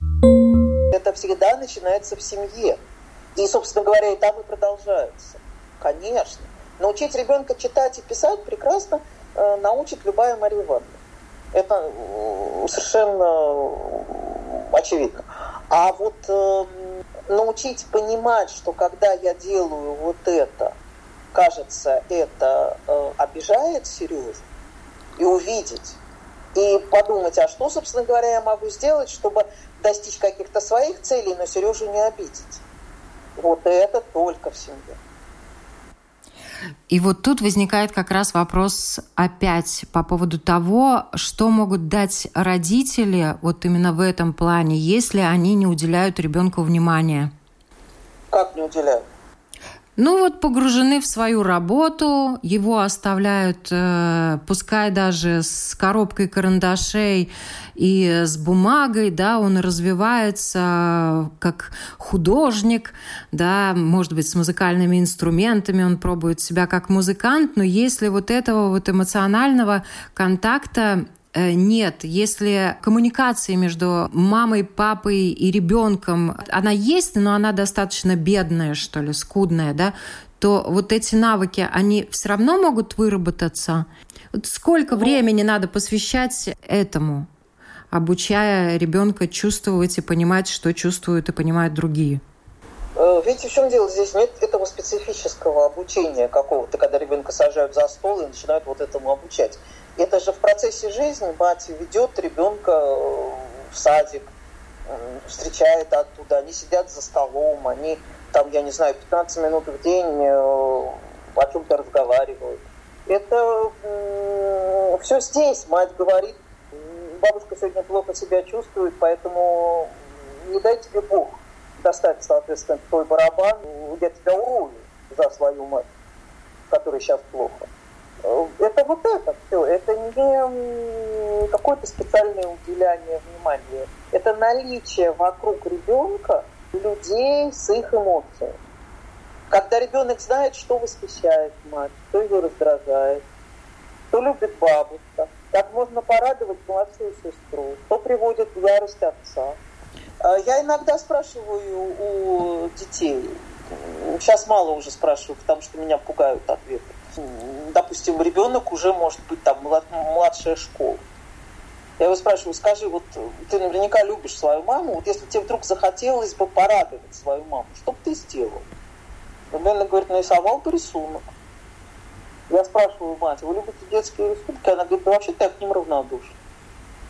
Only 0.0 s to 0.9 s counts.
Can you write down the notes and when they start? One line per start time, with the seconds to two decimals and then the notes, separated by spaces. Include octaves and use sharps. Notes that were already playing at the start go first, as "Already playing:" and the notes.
Already playing: D#2
0.23 A#3 C5
0.54 D#2